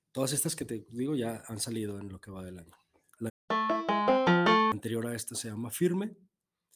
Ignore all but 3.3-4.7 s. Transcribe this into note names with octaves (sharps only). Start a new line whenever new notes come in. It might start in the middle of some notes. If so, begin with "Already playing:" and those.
A3
E4
G#3
C4
F3
A3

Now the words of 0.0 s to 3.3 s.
todas estas que te digo ya han salido en lo que va del año. La